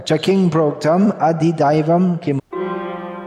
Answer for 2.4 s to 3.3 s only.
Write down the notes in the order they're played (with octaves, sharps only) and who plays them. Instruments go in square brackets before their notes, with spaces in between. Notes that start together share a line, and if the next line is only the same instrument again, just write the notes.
[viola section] F3 [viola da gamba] G3 [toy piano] F#4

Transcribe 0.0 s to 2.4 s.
च किंग प्रोक्तम? अधिदैवम किम